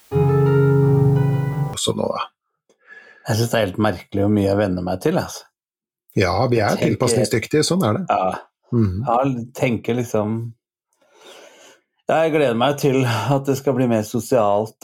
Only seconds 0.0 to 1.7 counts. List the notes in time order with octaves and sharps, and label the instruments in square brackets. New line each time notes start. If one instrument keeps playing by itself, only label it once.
[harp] F#2 C#3 E3 G#4
A4
A#4
B1 A#2 G3
B4
B4
D3 G3